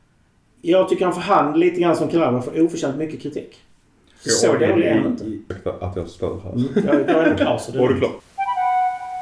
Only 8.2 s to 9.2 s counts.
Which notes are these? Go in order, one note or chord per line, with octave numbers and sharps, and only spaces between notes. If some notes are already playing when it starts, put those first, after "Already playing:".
G5
B5
F#5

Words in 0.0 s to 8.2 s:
Jag tycker han får hand lite grann som Calabria för oförtjänt mycket kritik. Så dålig är han inte. Att jag stör här. Mm, jag, jag är klar så det... Det är klart.